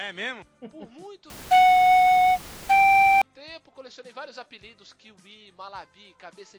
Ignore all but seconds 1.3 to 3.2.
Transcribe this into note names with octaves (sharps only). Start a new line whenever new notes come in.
F#5
G5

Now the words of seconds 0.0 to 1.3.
é mesmo? Por muito